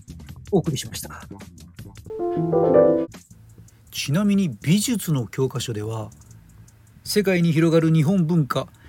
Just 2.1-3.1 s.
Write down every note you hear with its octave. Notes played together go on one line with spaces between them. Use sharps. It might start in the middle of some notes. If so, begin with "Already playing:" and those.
Already playing: A4
F4
E3
F4 G4 B4
A4 C5
C4
B4 D5
E4